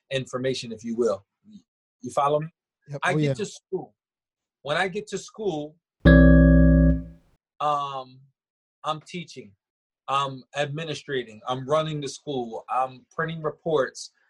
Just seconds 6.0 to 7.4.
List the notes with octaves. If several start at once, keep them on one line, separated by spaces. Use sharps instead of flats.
B1 E3 C4 C#5 D5 G#6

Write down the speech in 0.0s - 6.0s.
information, if you will. You follow me? Yep. I oh, get yeah. to school. When I get to school,